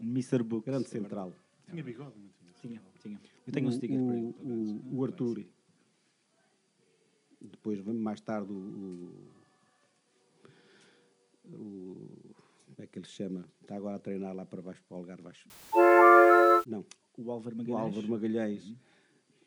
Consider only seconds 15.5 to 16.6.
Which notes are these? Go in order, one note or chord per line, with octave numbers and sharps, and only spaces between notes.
F4 A4 C#5 A5
D6
E6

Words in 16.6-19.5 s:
Não, O Álvaro o Magalhães. Álvaro Magalhães,